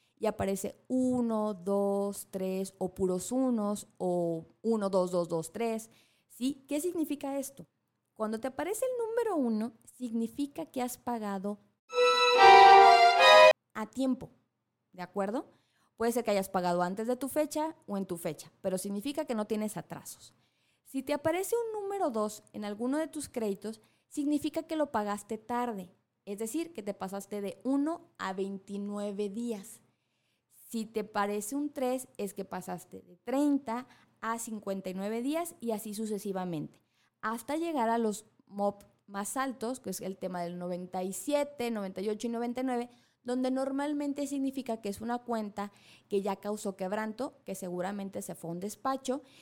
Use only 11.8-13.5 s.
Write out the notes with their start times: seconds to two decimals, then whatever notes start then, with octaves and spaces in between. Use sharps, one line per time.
11.95 B4 E6
12.38 F#4 G4 A#4 A#5 B5
12.78 F5
13.20 C5 D#5 G#5 B5 D#6